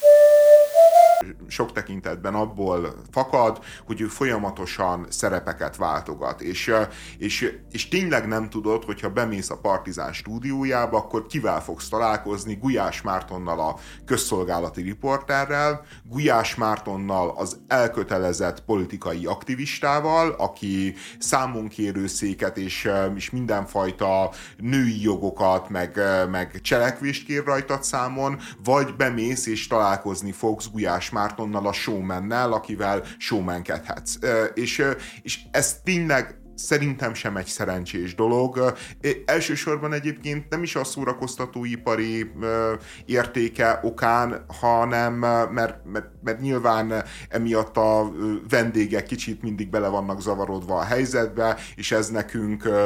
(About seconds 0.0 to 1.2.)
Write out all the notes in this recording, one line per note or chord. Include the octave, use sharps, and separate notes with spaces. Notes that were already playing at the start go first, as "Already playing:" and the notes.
D5
E5
F5